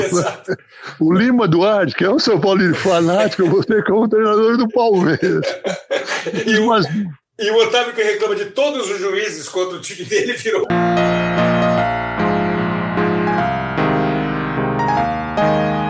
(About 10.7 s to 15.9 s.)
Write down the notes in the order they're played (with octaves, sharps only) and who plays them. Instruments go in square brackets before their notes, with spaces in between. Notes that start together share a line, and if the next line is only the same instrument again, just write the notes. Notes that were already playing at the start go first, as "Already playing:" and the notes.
Already playing: [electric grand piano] A#1 A#2 F3 F5
A#1 D#5
A#2 F3 D#5
D#5
A#1 F5
G#2 F3 G#3
A#1
G#2 F3 G#3
G#5
C2 F5
C3 D#3 G#3
C2
C3 D#3 G#3
A#5
G#5
D#2 F5
D#3 G#3 D#5 G#5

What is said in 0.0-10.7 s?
Exato. O Lima Duarte, que é um São Paulo fanático, eu botei como treinador do Palmeiras. E, Mas, e o Otávio que reclama de todos os juízes quando o time dele virou.